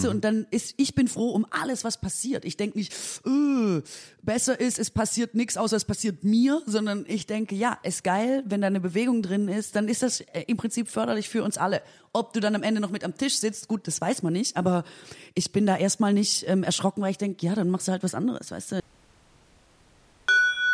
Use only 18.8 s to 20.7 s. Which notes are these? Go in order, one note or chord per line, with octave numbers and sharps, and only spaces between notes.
F#6